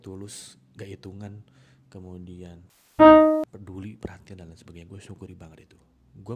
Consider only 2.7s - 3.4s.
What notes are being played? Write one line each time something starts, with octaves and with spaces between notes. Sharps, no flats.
D#4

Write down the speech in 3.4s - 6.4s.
peduli perhatian dan lain sebagainya. Gue syukuri banget itu. Gue